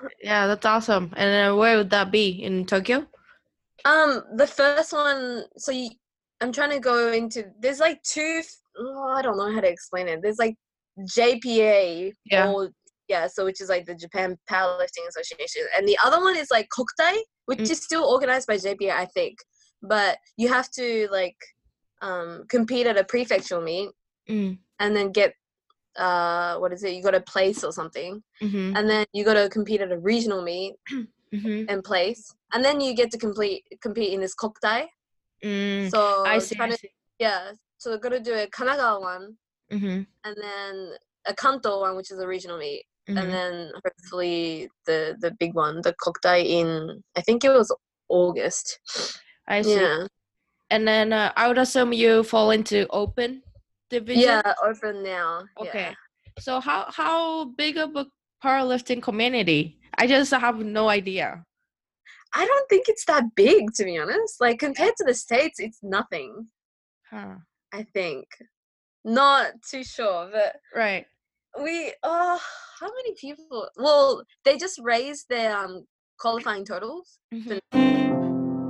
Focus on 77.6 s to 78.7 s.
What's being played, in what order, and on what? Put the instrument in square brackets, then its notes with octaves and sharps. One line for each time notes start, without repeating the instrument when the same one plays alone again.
[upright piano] G1 G2 D3 [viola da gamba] C4
[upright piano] C3 F3 C4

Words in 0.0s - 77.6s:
Yeah, that's awesome. And where would that be in Tokyo? Um, the first one. So you, I'm trying to go into. There's like two. Oh, I don't know how to explain it. There's like JPA. Yeah. Or, yeah. So which is like the Japan Powerlifting Association, and the other one is like Kokutai, which Mm. is still organized by JPA, I think. But you have to like um compete at a prefectural meet Mm. and then get uh what is it? You got a place or something, Mm-hmm. and then you got to compete at a regional meet Mm-hmm. and place, and then you get to complete compete in this Kokutai. Mm. So I see. I to- yeah, so we're gonna do a Kanagawa one, Mm-hmm. and then a Kanto one, which is a regional meet, Mm-hmm. and then hopefully the the big one, the Kokutai in I think it was August. I see. Yeah, And then uh, I would assume you fall into open division. yeah, open now. Okay. Yeah. So how how big of a powerlifting community? I just have no idea. I don't think it's that big to be honest. Like compared to the states, it's nothing. Huh. I think. Not too sure, but Right. we oh how many people well they just raised their um qualifying totals for Mhm.